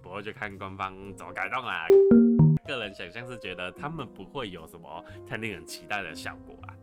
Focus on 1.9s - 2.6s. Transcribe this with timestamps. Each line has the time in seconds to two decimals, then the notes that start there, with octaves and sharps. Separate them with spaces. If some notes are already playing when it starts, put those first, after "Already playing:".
Already playing: G4
2.11 A#3
2.39 D#3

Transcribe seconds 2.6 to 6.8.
个人想象是觉得他们不会有什么太令人期待的效果啦。